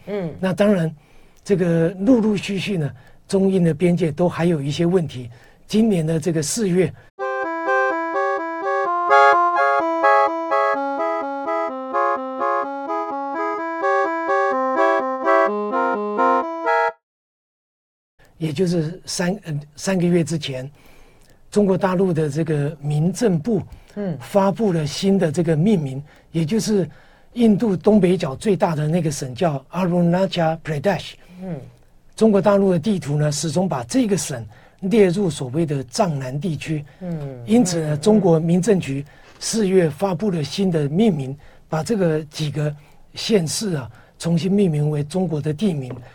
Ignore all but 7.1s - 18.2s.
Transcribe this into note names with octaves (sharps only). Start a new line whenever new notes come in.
G4 C5 G5
E4
G4 C5 G5
E4
G4 C#5
E4
G4 C#5
F4
G#4 C#5 F5 G#5
F4
G#4 C#5 F5 G#5
E4
G#4 C#5 E5 G#5
E4
G#4 C#5 E5 G#5
C#4
E4 G#4 E5
C#4
E4 G#4 E5
C4
F4 G#4 C#5
C4
F4 G#4 C#5
C#4
E4 G#4
C#4
E4 G#4
E4
G4 C#5
E4
G4 C#5
C4
E4 G4 C#5 E5
C4
E4 G4 C#5 E5
G#3
C4 F4 A#4
G#3
C4 F4 A#4
E4
A#4 E5 G#5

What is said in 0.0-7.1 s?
嗯，那当然，这个陆陆续续呢，中印的边界都还有一些问题。今年的这个四月，